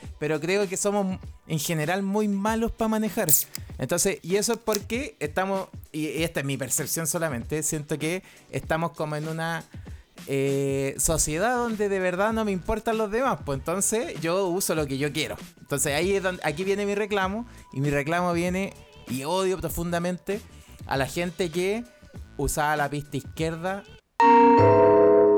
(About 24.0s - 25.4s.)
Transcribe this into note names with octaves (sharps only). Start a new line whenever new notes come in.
B3 C#4 A#4 A#5
G#2 B4 C5 E5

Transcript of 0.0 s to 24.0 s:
pero creo que somos en general muy malos para manejar. Entonces, y eso es porque estamos, y esta es mi percepción solamente, siento que estamos como en una eh, sociedad donde de verdad no me importan los demás, pues entonces yo uso lo que yo quiero. Entonces ahí es donde, aquí viene mi reclamo, y mi reclamo viene, y odio profundamente, a la gente que usaba la pista izquierda